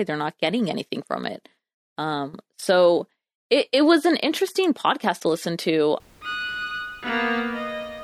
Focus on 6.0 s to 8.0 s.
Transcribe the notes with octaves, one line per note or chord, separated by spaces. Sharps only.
D#6 F#6
A#3 B3
D#5